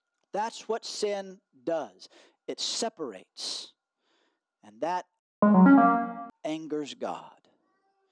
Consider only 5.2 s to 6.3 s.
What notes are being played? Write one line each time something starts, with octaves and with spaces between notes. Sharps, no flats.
G#3
F#3
C#4
A#3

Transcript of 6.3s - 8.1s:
angers God.